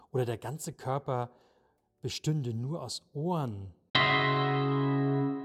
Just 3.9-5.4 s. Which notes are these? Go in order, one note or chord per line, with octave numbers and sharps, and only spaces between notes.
C#3 E4 F#4 D#5 E5 C6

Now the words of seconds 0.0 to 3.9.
Oder der ganze Körper bestünde nur aus Ohren,